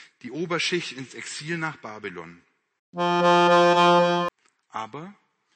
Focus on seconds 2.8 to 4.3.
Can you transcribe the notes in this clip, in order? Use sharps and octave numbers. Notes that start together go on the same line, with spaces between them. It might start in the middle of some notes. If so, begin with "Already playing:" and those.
F3
F3
F3
F3
F3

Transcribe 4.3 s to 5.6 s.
Aber